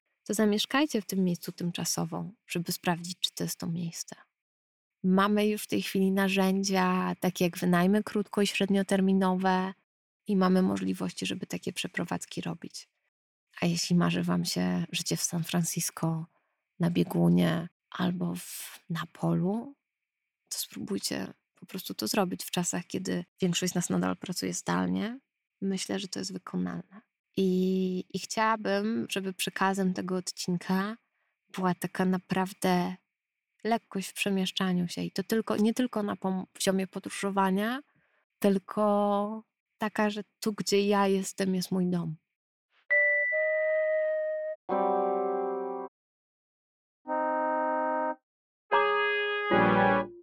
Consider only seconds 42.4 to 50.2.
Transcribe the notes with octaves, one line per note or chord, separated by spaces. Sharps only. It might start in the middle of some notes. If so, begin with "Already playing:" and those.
D5 B6
D#5
F#3 G3 C4 G4
C4 D#4
G#4 C#5 A#5 D6
A#1 G3 F4 B4 C#5 G#5